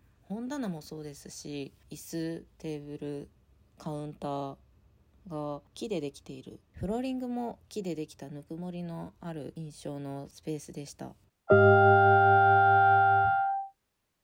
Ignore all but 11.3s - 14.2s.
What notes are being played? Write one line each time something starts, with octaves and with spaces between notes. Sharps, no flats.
G#2 G4 D#5 F5 G5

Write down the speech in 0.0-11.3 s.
本棚もそうですし椅子テーブルカウンターが木でできている。フローリングも木でできたぬくもりのある印象のスペースでした。